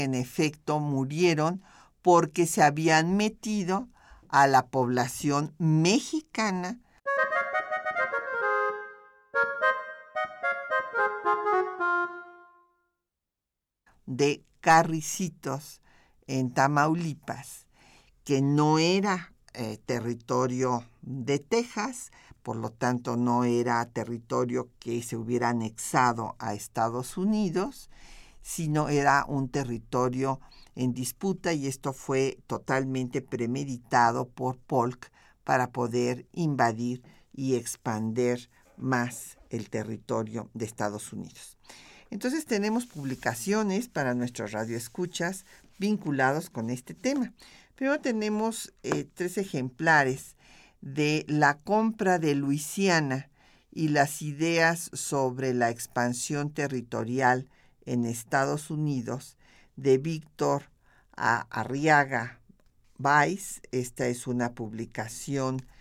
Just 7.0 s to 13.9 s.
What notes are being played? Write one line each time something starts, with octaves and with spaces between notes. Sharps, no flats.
C#5
C5 D#5
D#5
C#5 F5
D#5 F#5
D#5 F#5
D#5 F#5
F5
C5 D#5
A#4 C#5
C5
A#4
G#4 C5
A#4 C#5
C5 D#5
D#5 F#5
C#5 F5
C5 D#5
A#4
G#4 C5
F4 G#4
G#4
F#4
F4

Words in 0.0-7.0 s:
en efecto murieron porque se habían metido a la población mexicana